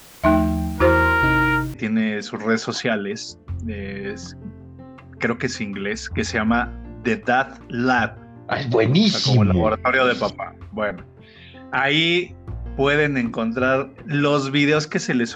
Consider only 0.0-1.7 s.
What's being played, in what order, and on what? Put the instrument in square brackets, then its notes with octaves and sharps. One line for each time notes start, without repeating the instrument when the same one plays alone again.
[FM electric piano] D#2 F3 G5 [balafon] A3 D#4 E5
[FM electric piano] E2 C6 [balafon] E4 F#4 C5 [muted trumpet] A#4
[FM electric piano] G#1 C3 D#4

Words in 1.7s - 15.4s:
tiene sus redes sociales, creo que es inglés, que se llama The Dad Lab. Ah, es buenísimo. como el laboratorio de papá. Bueno, ahí pueden encontrar los videos que se les